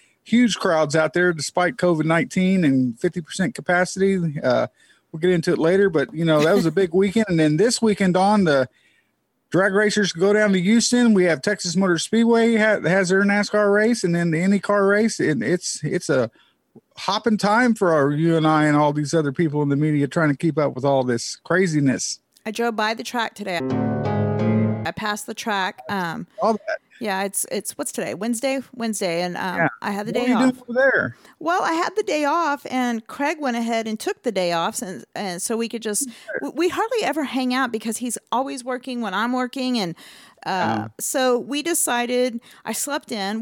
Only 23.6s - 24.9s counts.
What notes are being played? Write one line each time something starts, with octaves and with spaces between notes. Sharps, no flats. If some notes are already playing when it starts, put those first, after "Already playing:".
Already playing: C3
D2 A2
G#2 G#3
A2 F3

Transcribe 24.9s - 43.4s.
I passed the track. Um, All that. yeah, it's it's what's today? Wednesday, Wednesday, and um, Yeah. I had the What day off. there? Well, I had the day off, and Craig went ahead and took the day off, and, and so we could just we, we hardly ever hang out because he's always working when I'm working, and uh, so we decided. I slept in.